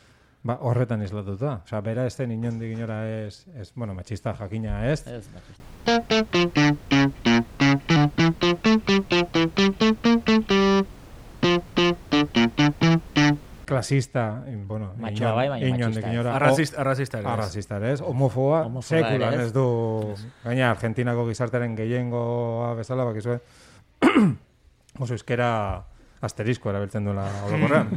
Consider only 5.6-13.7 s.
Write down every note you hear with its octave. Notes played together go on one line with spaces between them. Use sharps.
A#3
A3
F3
D3
C#3
A#2
C#3
E3
D3
E3
F3
A3
G3
F3
E3
G3
A3
A#3
A3
G3
F3
F3
D3
A#2
D3
E3
D3